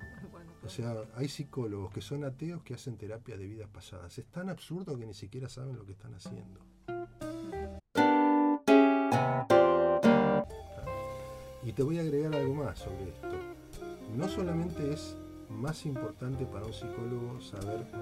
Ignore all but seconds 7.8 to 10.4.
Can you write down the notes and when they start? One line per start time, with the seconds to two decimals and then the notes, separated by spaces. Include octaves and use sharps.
7.95 B3 D4 G4 A#4
8.68 C#4 G4 G#4 E5
9.12 D#2 C3 B3 G#5
9.50 E2 C4 F4 G4 D5
10.03 D#2 D3 G3 A#3